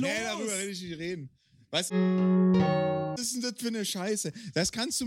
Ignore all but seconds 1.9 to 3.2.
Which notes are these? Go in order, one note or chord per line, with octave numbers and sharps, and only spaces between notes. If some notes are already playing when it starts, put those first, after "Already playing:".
Already playing: F#3 G#4
F#2
A#4
D#3 C#5